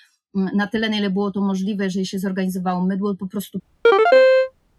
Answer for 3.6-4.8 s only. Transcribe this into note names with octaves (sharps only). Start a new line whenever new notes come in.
A#4
G4
A4
F5
C5